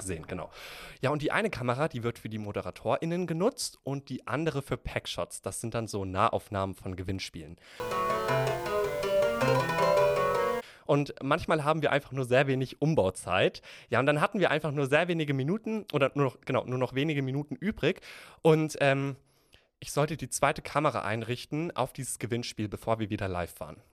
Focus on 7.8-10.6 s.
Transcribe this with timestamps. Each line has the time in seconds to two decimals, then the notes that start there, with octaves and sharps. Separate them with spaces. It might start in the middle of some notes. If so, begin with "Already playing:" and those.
Already playing: A2 B4
7.91 F#3
8.10 A3
8.28 C3 B4
8.47 F3
8.66 G#3
8.84 D3
9.03 G3
9.22 A#3
9.41 C3 C5
9.48 A#4
9.55 B4
9.60 E3
9.69 B4
9.78 G3 C5
9.97 C#3 B4
10.16 F#3
10.35 A#3